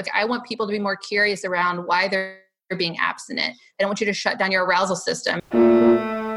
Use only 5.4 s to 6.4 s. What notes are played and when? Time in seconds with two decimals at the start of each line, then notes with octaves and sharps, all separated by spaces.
5.53 A#2 A3
5.81 A#2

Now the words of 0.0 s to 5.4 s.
If I want people to be more curious around why they're being abstinent, I don't want you to shut down your arousal system.